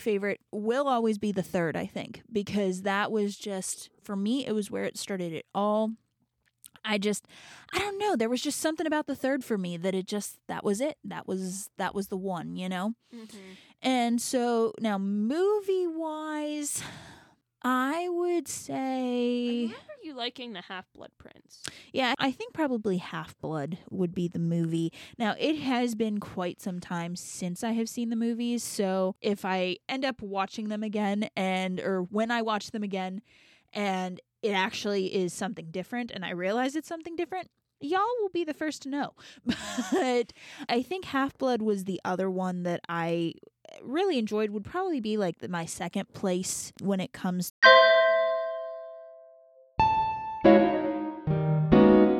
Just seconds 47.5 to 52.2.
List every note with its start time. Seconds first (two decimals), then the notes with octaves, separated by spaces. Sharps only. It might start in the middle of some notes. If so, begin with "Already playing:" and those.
47.63 C5 E5 C6 G6 A#6
49.80 A5
50.44 G#3 E4 F#4 C#5 D#5 F5
50.60 D#4
51.27 D#3 G3
51.72 G#3 A#3 B3 C#4 D#4 F#4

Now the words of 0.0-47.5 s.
favorite will always be the third, I think, because that was just, for me, it was where it started it all. I just, I don't know. There was just something about the third for me that it just, that was it. That was, that was the one, you know? Mm-hmm. And so now, movie wise, I would I say. remember you liking the Half Blood Prince. Yeah, I think probably Half Blood would be the movie. Now, it has been quite some time since I have seen the movies, so if I end up watching them again and or when I watch them again and it actually is something different and I realize it's something different, y'all will be the first to know. But I think Half Blood was the other one that I really enjoyed would probably be like my second place when it comes